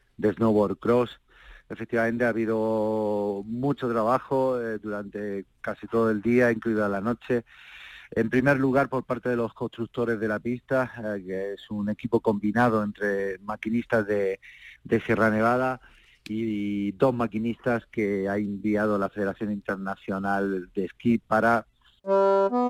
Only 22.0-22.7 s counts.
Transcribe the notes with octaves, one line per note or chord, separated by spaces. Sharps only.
G3
B3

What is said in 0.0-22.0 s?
de snowboard cross efectivamente ha habido mucho trabajo eh, durante casi todo el día, incluida la noche. En primer lugar, por parte de los constructores de la pista, eh, que es un equipo combinado entre maquinistas de, Sierra Nevada y dos maquinistas que ha enviado la Federación Internacional de Esquí para